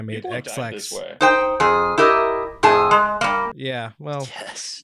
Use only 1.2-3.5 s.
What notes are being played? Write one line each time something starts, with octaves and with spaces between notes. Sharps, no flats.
D#4 C5 G5
F2 G#4
E4 G4 A#4 D#5
F2 A2 G#4 A5
G#3
G3 A#3